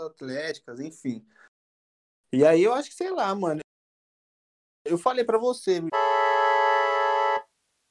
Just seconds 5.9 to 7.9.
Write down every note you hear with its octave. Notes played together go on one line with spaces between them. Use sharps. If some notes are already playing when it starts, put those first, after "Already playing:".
G#4 A4 C#5 E5 A5 B5